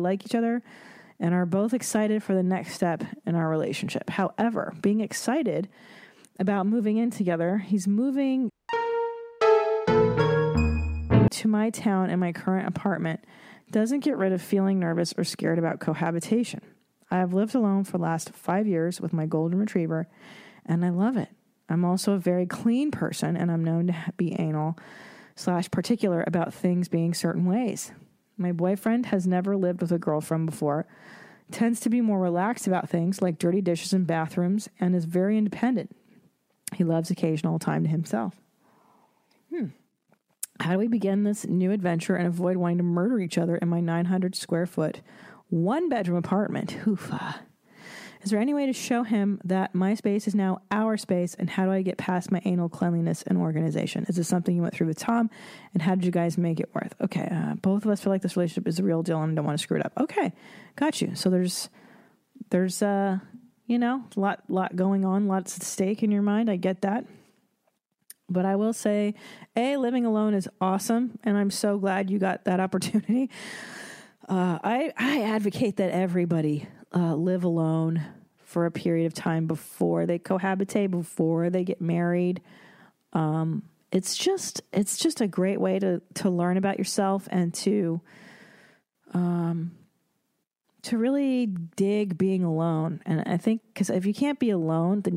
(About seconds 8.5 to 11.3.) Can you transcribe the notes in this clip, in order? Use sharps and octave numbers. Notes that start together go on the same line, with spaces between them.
A#4 A#5
G#4 A4 E5 G#5
G#1 A#2 F3 A4 B4
D#3 A#4 C#5 G#6
D#2 D#7
G2 A#2 C#3 E3 F#3 A3